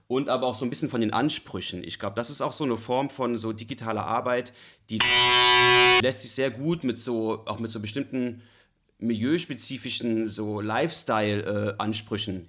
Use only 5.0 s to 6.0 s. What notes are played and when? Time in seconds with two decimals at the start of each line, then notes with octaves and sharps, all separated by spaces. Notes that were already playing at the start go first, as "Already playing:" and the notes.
5.01 F#4 B5